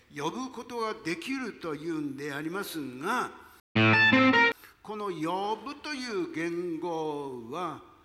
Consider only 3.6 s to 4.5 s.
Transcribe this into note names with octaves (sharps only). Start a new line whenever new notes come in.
A2
A5
C4
A#4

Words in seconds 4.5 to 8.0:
この呼ぶという言語は